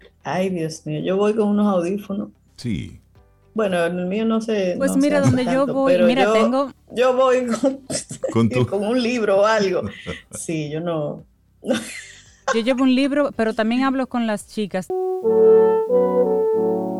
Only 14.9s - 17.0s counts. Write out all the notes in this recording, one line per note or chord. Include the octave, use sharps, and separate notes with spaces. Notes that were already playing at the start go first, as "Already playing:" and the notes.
Already playing: F#4
A2 F#3 A3 A4
F#2 F#3 B3 B4
A4
A2 F#3 A3 C#4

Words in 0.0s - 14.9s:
Ay, Dios mío, yo voy con unos audífonos. Sí. Bueno, el mío no sé. Pues mira, donde yo voy, mira, tengo. Yo voy con, con un libro o algo. Sí, yo no yo llevo un libro, pero también hablo con las chicas.